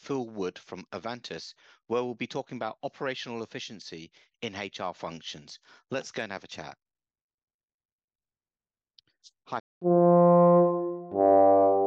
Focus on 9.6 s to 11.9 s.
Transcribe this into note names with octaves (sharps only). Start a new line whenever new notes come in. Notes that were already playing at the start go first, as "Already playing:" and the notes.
F3
G2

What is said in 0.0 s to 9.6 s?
Phil Wood from Avantus, where we'll be talking about operational efficiency in HR functions. Let's go and have a chat. Hi,